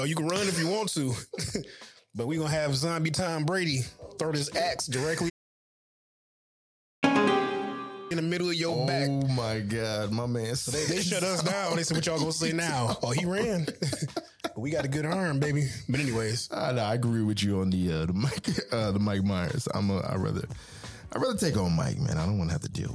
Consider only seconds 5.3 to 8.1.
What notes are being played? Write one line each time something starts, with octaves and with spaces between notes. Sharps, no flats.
C#4
G#3
G4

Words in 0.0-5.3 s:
"Oh, you can run if you want to." But we gonna have zombie Tom Brady throw this axe directly